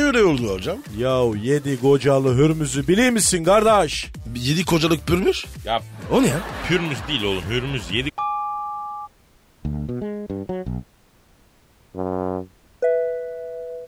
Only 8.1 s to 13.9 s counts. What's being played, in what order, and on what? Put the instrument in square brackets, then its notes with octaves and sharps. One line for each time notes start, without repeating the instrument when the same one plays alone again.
[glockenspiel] G#5 D6
[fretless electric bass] D2
B2
G#3
G2
F#3
B1
[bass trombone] F#2
[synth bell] B4 E5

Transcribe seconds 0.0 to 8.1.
öyle oldu hocam? Yahu yedi kocalı hürmüzü biliyor musun kardeş? Yedi kocalık pürmüş. Ya O ne ya? Hürmüz değil oğlum Hürmüz. Yedi